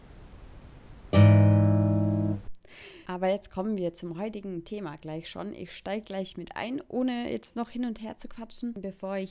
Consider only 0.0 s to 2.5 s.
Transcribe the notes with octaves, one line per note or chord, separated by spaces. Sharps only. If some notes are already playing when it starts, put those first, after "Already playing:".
G#2 E3 D5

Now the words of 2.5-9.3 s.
Aber jetzt kommen wir zum heutigen Thema gleich schon. Ich steige gleich mit ein, ohne jetzt noch hin und her zu quatschen, bevor ich